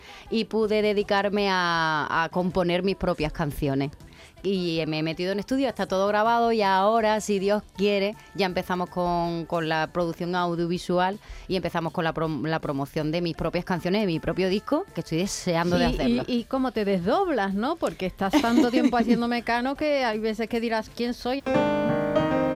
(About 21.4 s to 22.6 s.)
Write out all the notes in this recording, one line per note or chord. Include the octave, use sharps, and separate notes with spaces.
C4
G#2 D#3 D4
G#2 D#3
F2 D#3 D#4
C4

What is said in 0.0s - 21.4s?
y pude dedicarme a, componer mis propias canciones. Y me he metido en estudio, está todo grabado y ahora, si Dios quiere, ya empezamos con, con la producción audiovisual y empezamos con la, prom- la promoción de mis propias canciones, de mi propio disco, que estoy deseando de hacerlo. y, y cómo te desdoblas, ¿no? Porque estás tanto tiempo haciendo mecano que hay veces que dirás, ¿quién soy?